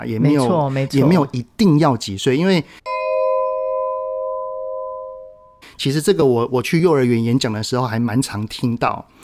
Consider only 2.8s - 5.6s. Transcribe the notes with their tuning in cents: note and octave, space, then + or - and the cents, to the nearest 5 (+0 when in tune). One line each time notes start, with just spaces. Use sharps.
C5 +0 D#5 +0 B5 +35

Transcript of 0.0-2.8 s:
也没有，没错，没错，也没有一定要几岁，因为